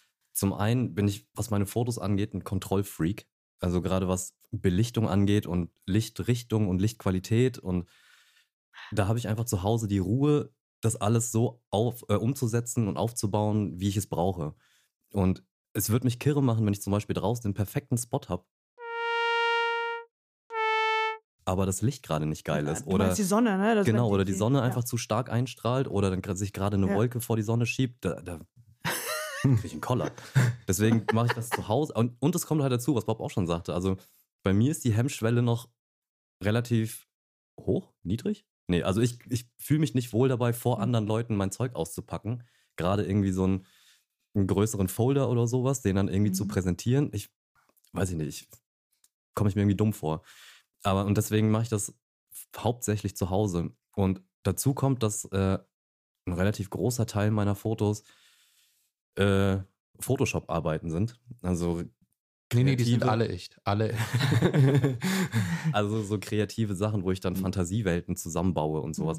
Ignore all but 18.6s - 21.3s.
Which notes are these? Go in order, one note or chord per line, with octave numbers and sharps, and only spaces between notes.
A#4
A4